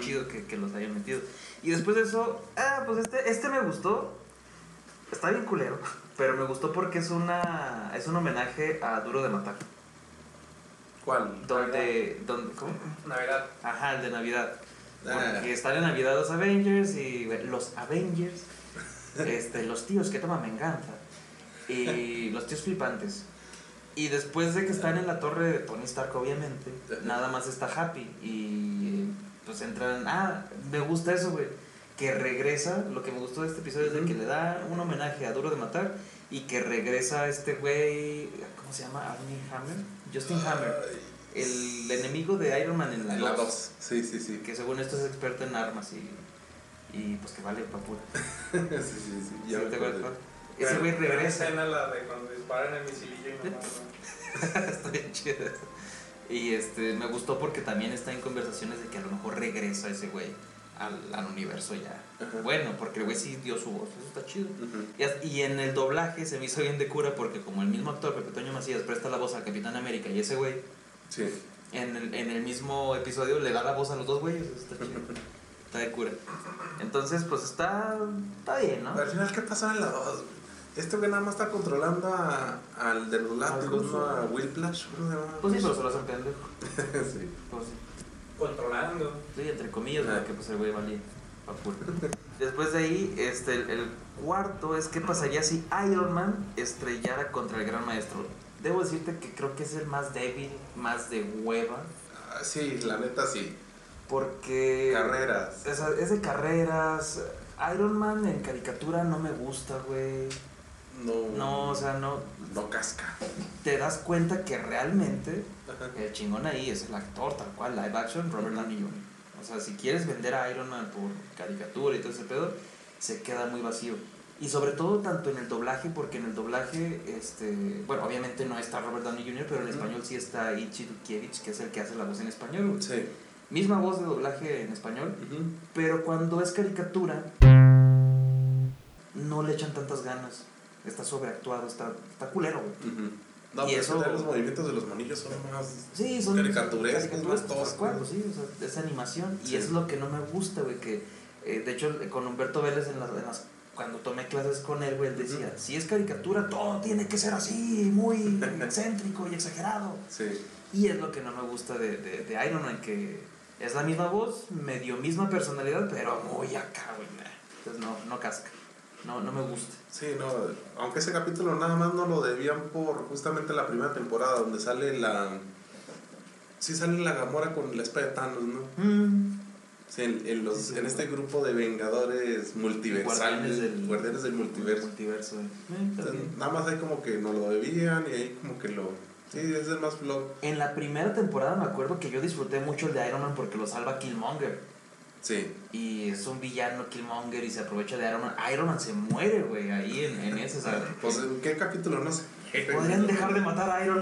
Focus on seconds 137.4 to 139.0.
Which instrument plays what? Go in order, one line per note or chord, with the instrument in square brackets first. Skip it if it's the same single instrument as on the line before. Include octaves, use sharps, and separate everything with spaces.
[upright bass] C3